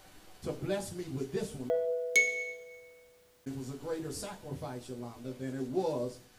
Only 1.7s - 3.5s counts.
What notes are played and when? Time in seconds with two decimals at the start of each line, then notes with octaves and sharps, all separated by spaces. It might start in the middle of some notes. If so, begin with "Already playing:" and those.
Already playing: B4 E5
2.16 C#7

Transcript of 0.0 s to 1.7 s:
To bless me with this one.